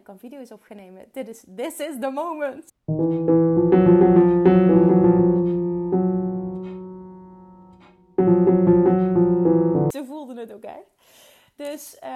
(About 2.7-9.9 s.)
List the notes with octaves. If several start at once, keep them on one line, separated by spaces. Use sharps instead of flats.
D#3
E3
E3
F3
F#3
F3
F#3
F3
F#3
E3
F3
F#3
F3
F3
F#3
F#3
F3
F#3
F3
F#3
F3
E3
D3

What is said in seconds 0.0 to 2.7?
Ik kan video's op. Dit is, this is the moment.